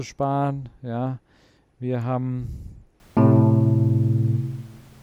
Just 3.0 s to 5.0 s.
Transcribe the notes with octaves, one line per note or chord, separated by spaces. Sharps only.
A2 C3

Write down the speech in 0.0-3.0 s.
sparen, ja. Wir haben